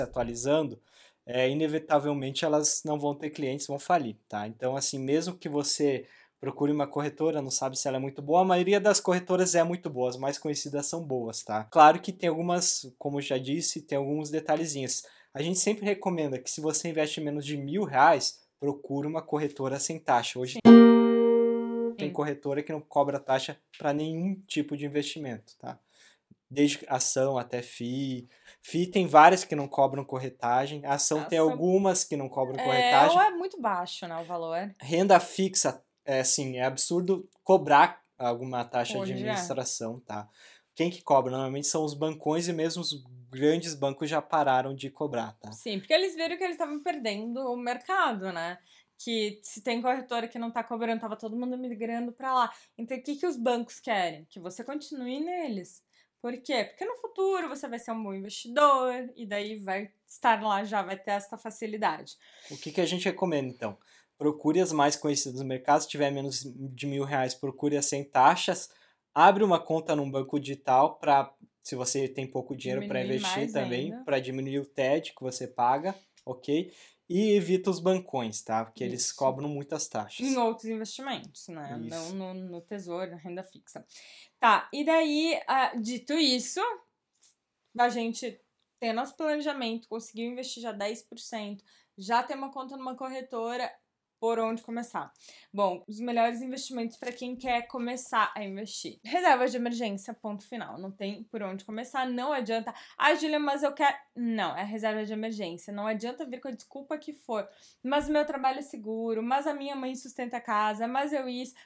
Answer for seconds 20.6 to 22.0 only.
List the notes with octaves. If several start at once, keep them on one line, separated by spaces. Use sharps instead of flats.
A#3 G4 A#4